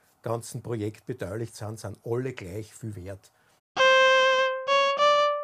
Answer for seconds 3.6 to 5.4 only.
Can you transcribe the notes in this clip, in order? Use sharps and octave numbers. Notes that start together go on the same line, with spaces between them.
C5
C#5
D5